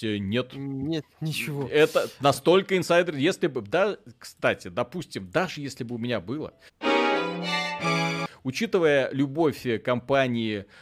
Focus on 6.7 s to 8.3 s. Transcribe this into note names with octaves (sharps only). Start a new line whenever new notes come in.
B3 C#4 D#4 G4 G#4 A#4
F3 B4
D5 F#5 A5 A#6 C7
E3 C#4 G#4 D6 C#7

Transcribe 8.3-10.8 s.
учитывая любовь компании